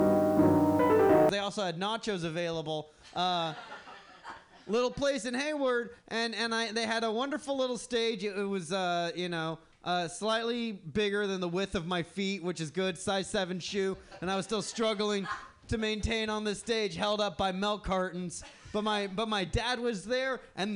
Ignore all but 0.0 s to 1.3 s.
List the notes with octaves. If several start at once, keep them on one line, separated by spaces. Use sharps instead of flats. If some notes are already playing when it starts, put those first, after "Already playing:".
Already playing: G2 D#3 G3 B3 D#4 F#4
G2 D#3 F#3
B4
A4
G4
D#3 F#3 A3 D#4 F#4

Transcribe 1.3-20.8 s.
they also had nachos available. Uh, little place in Hayward, and and I they had a wonderful little stage. It, it was uh, you know. Uh, slightly bigger than the width of my feet, which is good, size seven shoe, and I was still struggling to maintain on the stage, held up by milk cartons. But my but my dad was there, and